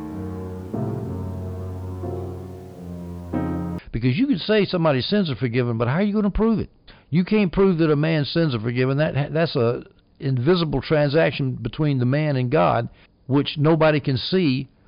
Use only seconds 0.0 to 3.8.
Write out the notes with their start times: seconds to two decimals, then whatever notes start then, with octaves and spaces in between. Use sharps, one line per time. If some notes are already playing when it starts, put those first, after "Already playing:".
Already playing: D#2 D#3 A3
0.08 F#2
0.73 C#2 A2 C3 F3 A3
1.06 F#2
2.03 C3 F#3 C4 F4
2.68 F2
3.33 C#3 F3 C4 D#4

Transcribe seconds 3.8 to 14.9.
Because you could say somebody's sins are forgiven, but how are you going to prove it? You can't prove that a man's sins are forgiven. That that's a invisible transaction between the man and God, which nobody can see